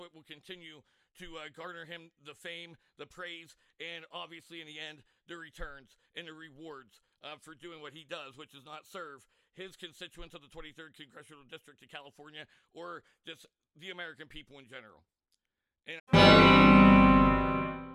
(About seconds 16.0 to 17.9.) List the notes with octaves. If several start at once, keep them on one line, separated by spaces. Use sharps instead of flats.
G1 B2 E3 G3 B3 C4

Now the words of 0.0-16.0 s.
what will continue to uh, garner him the fame, the praise, and obviously, in the end, the returns and the rewards uh, for doing what he does, which is not serve his constituents of the 23rd Congressional District of California or just the American people in general. And